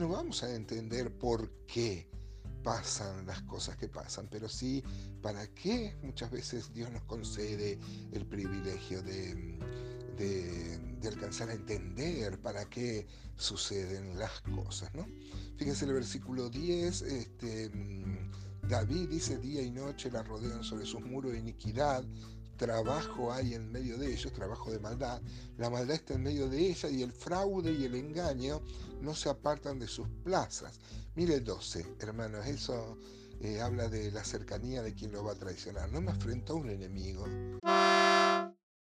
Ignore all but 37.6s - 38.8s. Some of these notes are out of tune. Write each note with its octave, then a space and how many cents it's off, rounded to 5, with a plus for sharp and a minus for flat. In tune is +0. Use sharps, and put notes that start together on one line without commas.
G3 -25 F4 -20 E5 +0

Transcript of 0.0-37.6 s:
no vamos a entender por qué pasan las cosas que pasan, pero sí para qué muchas veces Dios nos concede el privilegio de, de, alcanzar a entender para qué suceden las cosas. ¿no? Fíjense el versículo 10, este, mm, David dice, día y noche la rodean sobre sus muros de iniquidad, trabajo hay en medio de ellos, trabajo de maldad, la maldad está en medio de ella y el fraude y el engaño no se apartan de sus plazas. Mire el 12, hermanos, eso eh, habla de la cercanía de quien lo va a traicionar. No me enfrentó a un enemigo,